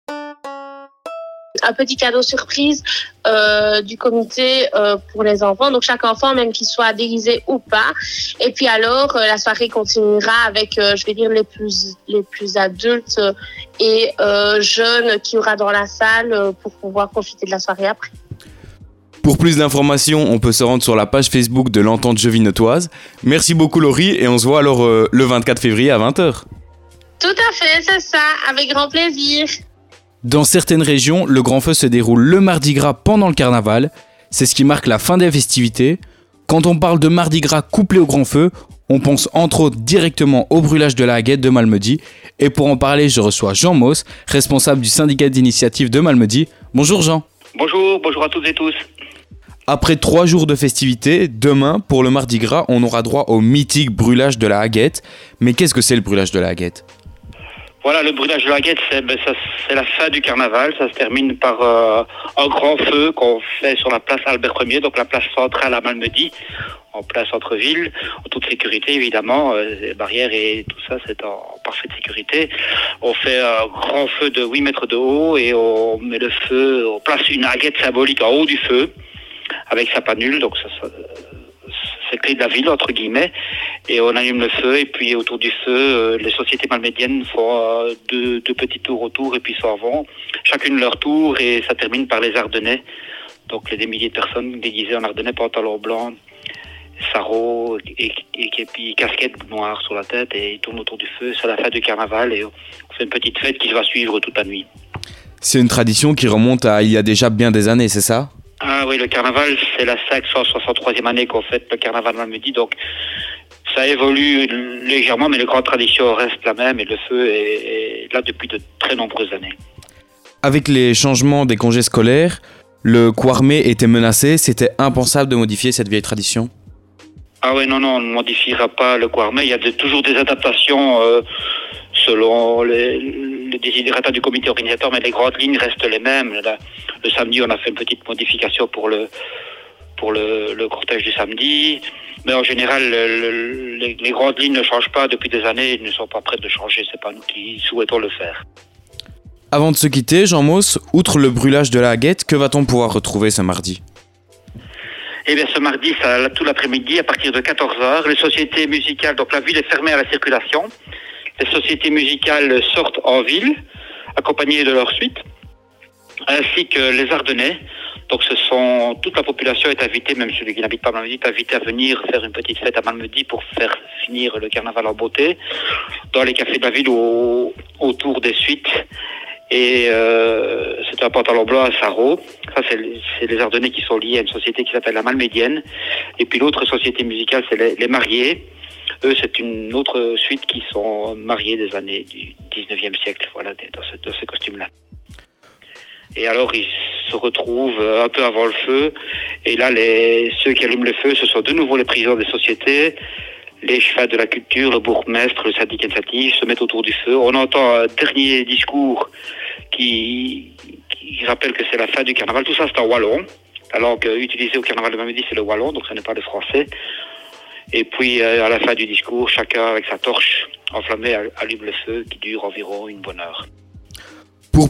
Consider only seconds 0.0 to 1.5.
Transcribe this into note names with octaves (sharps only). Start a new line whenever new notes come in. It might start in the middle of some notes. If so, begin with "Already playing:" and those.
D4
C#4
E5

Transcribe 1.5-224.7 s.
un petit cadeau surprise du comité pour les enfants. Donc chaque enfant, même qu'il soit déguisé ou pas. Et puis alors, la soirée continuera avec, je vais dire, les plus, les plus adultes et jeunes qui aura dans la salle pour pouvoir profiter de la soirée après. Pour plus d'informations, on peut se rendre sur la page Facebook de l'entente jevinotoise. Merci beaucoup Laurie et on se voit alors euh, le 24 février à 20h. Tout à fait, c'est ça, avec grand plaisir. Dans certaines régions, le grand feu se déroule le mardi gras pendant le carnaval. C'est ce qui marque la fin des festivités. Quand on parle de mardi gras couplé au grand feu, on pense entre autres directement au brûlage de la Haguette de Malmedy. Et pour en parler, je reçois Jean Moss, responsable du syndicat d'initiative de Malmedy. Bonjour Jean. Bonjour, bonjour à toutes et tous. Après trois jours de festivités, demain, pour le Mardi Gras, on aura droit au mythique brûlage de la Haguette. Mais qu'est-ce que c'est le brûlage de la Haguette? Voilà, le brûlage de la Haguette, ben, c'est la fin du carnaval. Ça se termine par euh, un grand feu qu'on fait sur la place Albert Ier, donc la place centrale à Malmedy, en place centre-ville, en toute sécurité évidemment. Euh, barrières et tout ça, c'est en parfaite sécurité. On fait un grand feu de 8 mètres de haut et on met le feu, on place une Haguette symbolique en haut du feu avec sa panule, donc ça, c'est clé de la ville entre guillemets, et on allume le feu et puis autour du feu, euh, les sociétés malmédiennes font euh, deux, petits tours autour et puis s'en vont, chacune leur tour et ça termine par les Ardennais, donc les des milliers de personnes déguisées en Ardennais, pantalon blanc, sarrau et, puis casquette noire sur la tête et ils tournent autour du feu. C'est la fête du carnaval et on fait une petite fête qui va suivre toute la nuit. C'est une tradition qui remonte à il y a déjà bien des années, c'est ça? Ah oui, le carnaval, c'est la 563e année qu'on fête le carnaval Malmedy, donc ça évolue légèrement, mais les grandes traditions restent la même et le feu est, là depuis de très nombreuses années. Avec les changements des congés scolaires, le Quarmé était menacé, c'était impensable de modifier cette vieille tradition? Ah oui, non, non, on ne modifiera pas le Quarmé, il y a toujours des adaptations euh, selon les, les désidérata du comité organisateur, mais les grandes lignes restent les mêmes. le samedi, on a fait une petite modification pour le, pour le, cortège du samedi. Mais en général, les, grandes lignes ne changent pas depuis des années. Ils ne sont pas prêts de changer. C'est pas nous qui souhaitons le faire. Avant de se quitter, Jean Moss, outre le brûlage de la Haguette, que va-t-on pouvoir retrouver ce mardi? Eh bien, ce mardi, ça, tout l'après-midi, à partir de 14h, les sociétés musicales, donc la ville est fermée à la circulation. Les sociétés musicales sortent en ville, accompagnées de leur suite, ainsi que les Ardennais. Donc, toute la population est invitée, même celui qui n'habite pas Malmedy, est invité à venir faire une petite fête à Malmedy pour faire finir le carnaval en beauté dans les cafés de la ville ou autour des suites. Et euh, c'est un pantalon blanc à sarrau. Ça, c'est les Ardennais qui sont liés à une société qui s'appelle la Malmédienne. Et puis l'autre société musicale, c'est les, Mariés. Eux, c'est une autre suite qui sont mariés des années du 19e siècle, voilà, dans ce, dans ce costume-là. Et alors, ils se retrouvent un peu avant le feu. Et là, les, ceux qui allument le feu, ce sont de nouveau les présidents des sociétés, les chefs de la culture, le bourgmestre, le syndicat initiatif se mettent autour du feu. On entend un dernier discours qui, rappelle que c'est la fin du carnaval. Tout ça, c'est en wallon. La langue utilisée au carnaval de Mamedi, c'est le wallon, donc ce n'est pas le français. Et puis, à la fin du discours, chacun avec sa torche enflammée allume le feu qui dure environ une bonne heure. Pour